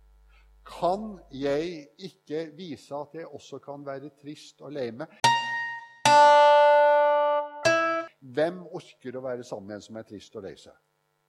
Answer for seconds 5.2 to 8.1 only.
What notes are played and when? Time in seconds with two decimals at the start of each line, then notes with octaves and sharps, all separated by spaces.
5.24 A#5
6.05 D4
7.65 E4